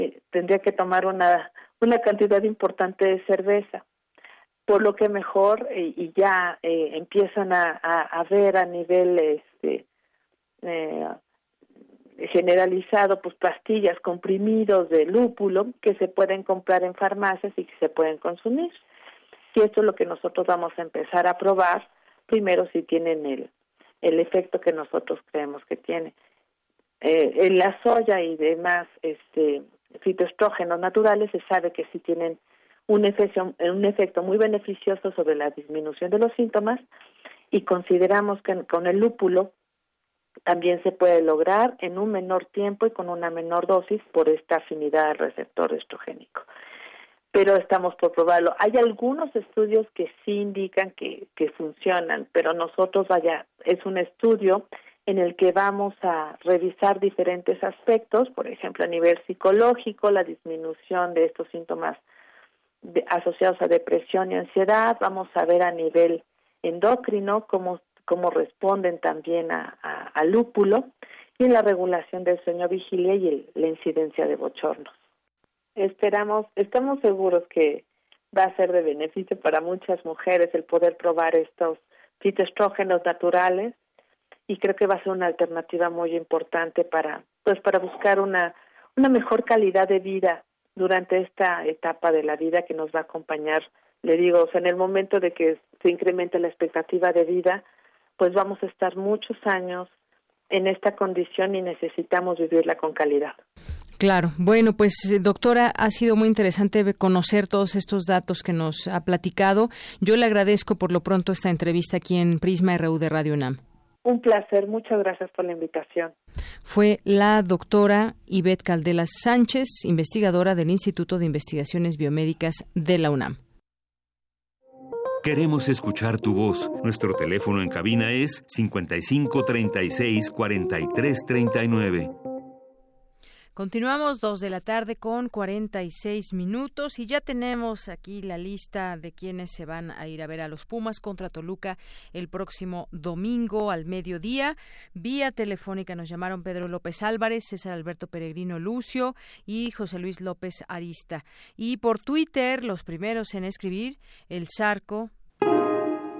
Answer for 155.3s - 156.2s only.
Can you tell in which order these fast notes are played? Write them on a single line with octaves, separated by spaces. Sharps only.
G#4 F4 D#4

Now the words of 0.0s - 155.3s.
Eh, tendría que tomar una, una cantidad importante de cerveza, por lo que mejor y ya empiezan a, ver a nivel este, generalizado pues pastillas comprimidos de lúpulo que se pueden comprar en farmacias y que se pueden consumir. Y esto es lo que nosotros vamos a empezar a probar primero si tienen el el efecto que nosotros creemos que tiene. Eh, en la soya y demás este fitoestrógenos naturales se sabe que sí tienen un efecto, un efecto muy beneficioso sobre la disminución de los síntomas y consideramos que con el lúpulo también se puede lograr en un menor tiempo y con una menor dosis por esta afinidad al receptor estrogénico. Pero estamos por probarlo. Hay algunos estudios que sí indican que, que funcionan, pero nosotros, vaya, es un estudio en el que vamos a revisar diferentes aspectos, por ejemplo, a nivel psicológico, la disminución de estos síntomas asociados a depresión y ansiedad, vamos a ver a nivel endocrino cómo cómo responden también a, lúpulo y en la regulación del sueño vigilia y la incidencia de bochornos. Esperamos, estamos seguros que va a ser de beneficio para muchas mujeres el poder probar estos fitoestrógenos naturales y creo que va a ser una alternativa muy importante para pues para buscar una una mejor calidad de vida durante esta etapa de la vida que nos va a acompañar le digo en el momento de que se incremente la expectativa de vida pues vamos a estar muchos años en esta condición y necesitamos vivirla con calidad. Claro. Bueno, pues eh, doctora, ha sido muy interesante conocer todos estos datos que nos ha platicado. Yo le agradezco por lo pronto esta entrevista aquí en Prisma RU de Radio UNAM. Un placer, muchas gracias por la invitación. Fue la doctora Ivette Caldelas Sánchez, investigadora del Instituto de Investigaciones Biomédicas de la UNAM. Queremos escuchar tu voz. Nuestro teléfono en cabina es 55 36 43 39. Continuamos dos de la tarde con 46 minutos y ya tenemos aquí la lista de quienes se van a ir a ver a los Pumas contra Toluca el próximo domingo al mediodía. Vía telefónica nos llamaron Pedro López Álvarez, César Alberto Peregrino Lucio y José Luis López Arista. Y por Twitter, los primeros en escribir, el Zarco,